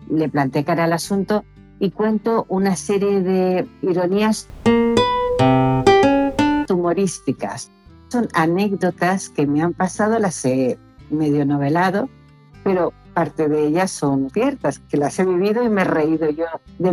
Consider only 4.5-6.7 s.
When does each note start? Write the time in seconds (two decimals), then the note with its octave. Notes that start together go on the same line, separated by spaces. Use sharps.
4.66 A#3
4.97 B4
5.39 C3
5.87 G4
6.03 C#4
6.39 D4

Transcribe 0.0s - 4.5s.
le planté cara al asunto y cuento una serie de ironías